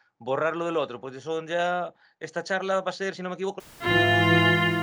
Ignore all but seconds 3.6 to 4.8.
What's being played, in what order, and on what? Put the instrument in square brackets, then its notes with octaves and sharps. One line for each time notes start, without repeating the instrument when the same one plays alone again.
[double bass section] G#2 E3 [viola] F4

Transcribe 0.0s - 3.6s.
borrarlo del otro, pues son ya, esta charla va a ser, si no me equivoco,